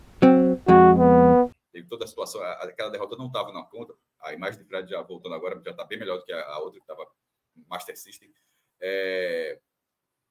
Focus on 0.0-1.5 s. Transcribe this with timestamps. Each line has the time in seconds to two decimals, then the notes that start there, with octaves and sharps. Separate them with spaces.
0.22 F#3 C4
0.68 F2 G#3 F#4
0.99 B3